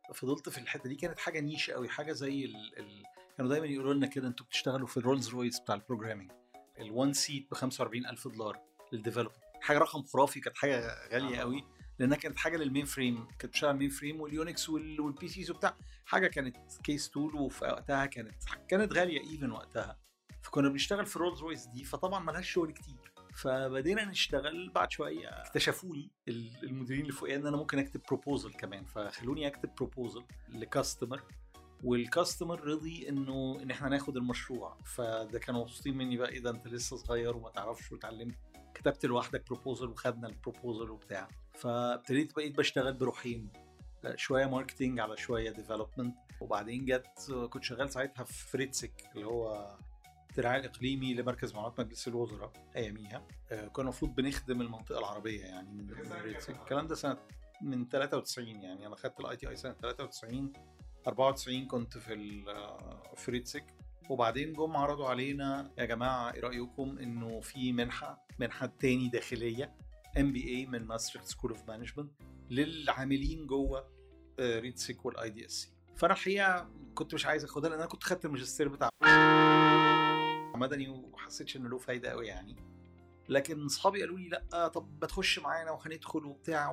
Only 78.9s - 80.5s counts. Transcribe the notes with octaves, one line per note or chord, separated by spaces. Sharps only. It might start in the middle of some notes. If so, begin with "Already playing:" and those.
D#3 F4 A4 A#4 F6 G#6 A6